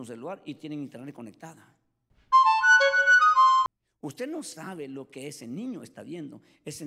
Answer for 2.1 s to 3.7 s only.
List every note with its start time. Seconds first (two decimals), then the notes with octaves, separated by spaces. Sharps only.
2.32 C6
2.45 A5
2.62 F#6
2.80 C#5
2.93 F#6
3.06 F#6
3.20 D#6
3.35 C6